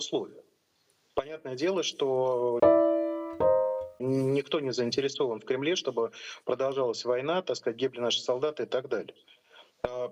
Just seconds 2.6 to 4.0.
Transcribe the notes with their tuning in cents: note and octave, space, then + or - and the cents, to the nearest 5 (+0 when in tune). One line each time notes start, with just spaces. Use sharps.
E4 +0 D5 +0
C5 +0 D#5 +0 A#5 +0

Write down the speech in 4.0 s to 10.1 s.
никто не заинтересован в Кремле, чтобы продолжалась война, так сказать, гибли наши солдаты и так далее. А,